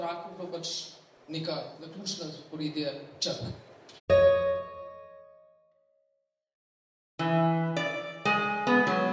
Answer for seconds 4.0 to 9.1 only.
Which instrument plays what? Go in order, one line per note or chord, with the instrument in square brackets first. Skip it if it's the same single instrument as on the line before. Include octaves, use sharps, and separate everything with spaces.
[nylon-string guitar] C#5 D#5
[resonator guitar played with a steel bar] E3
D5
G#3
B3
F#3